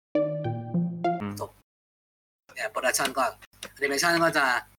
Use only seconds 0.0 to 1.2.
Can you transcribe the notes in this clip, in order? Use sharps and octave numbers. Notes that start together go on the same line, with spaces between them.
D#3 D5
A#2 G5
F3
F3 F5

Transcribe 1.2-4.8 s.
จบเนี่ยโปรดักชันก็แอนิเมชันก็จะ